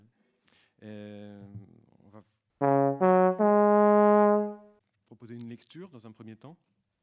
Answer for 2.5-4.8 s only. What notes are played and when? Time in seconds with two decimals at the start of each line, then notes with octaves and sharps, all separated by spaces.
2.62 C#3
3.01 F#3
3.40 G#3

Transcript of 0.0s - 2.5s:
on va